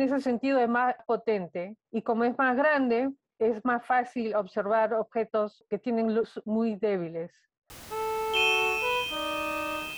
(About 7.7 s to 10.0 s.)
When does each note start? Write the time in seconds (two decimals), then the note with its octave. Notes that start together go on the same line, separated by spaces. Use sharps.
7.92 A4
8.34 F#4 D#7 E7 G7
8.82 B4
9.11 D#4 D5